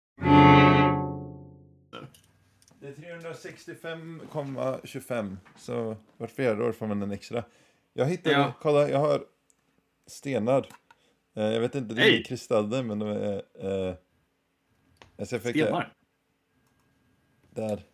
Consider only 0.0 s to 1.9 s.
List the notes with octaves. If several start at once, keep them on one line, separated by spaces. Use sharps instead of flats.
F2 C#3 F#3 A3 D4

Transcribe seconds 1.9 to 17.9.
nu. Det är 365,25. Så vart fjärde år får man en extra. Jag hittade, Ja. kolla, jag har stenar. Eh, jag vet inte, det är inga kristaller men de är... Eh, alltså jag fick det- Stenar. Där,